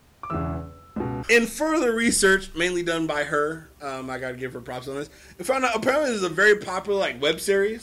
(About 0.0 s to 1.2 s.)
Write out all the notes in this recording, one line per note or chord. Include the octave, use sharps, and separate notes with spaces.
D6
E1 E2 C#3 E3 E6
C#2 B2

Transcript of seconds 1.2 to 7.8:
in further research, mainly done by her, um, I gotta give her props on this. I found out apparently there's a very popular like web series.